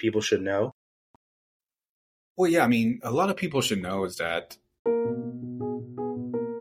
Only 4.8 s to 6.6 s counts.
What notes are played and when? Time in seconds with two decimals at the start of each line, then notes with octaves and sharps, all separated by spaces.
4.86 A#3 A#4
5.05 B2
5.22 B2
5.42 B2
5.59 B2 G#4
5.79 B2
5.97 B3 G#4
6.16 B2
6.33 A#3 A#4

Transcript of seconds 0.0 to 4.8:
people should know? Well, yeah, I mean, a lot of people should know is that